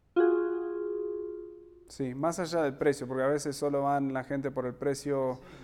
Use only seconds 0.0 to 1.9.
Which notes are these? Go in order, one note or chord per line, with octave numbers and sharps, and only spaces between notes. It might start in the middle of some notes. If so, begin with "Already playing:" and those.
F4 F#4 G#4